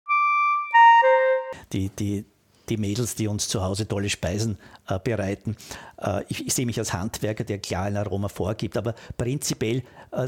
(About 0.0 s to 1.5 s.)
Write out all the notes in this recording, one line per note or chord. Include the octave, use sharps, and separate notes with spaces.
D6
A#5
C5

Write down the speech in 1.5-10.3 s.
die, die, die Mädels, die uns zu Hause tolle Speisen äh, bereiten. Äh, ich, ich, sehe mich als Handwerker, der klar ein Aroma vorgibt, aber prinzipiell äh,